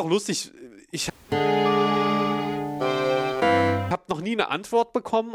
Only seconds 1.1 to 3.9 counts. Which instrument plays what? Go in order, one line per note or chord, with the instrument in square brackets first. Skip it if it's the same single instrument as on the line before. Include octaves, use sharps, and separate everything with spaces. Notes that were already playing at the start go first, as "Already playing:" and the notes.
[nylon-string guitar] D3 [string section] G#3 G#4
[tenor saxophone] D5
[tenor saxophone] C3 [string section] C5 G5
[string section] G2 C4 [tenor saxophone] E3 [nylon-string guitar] B4 F5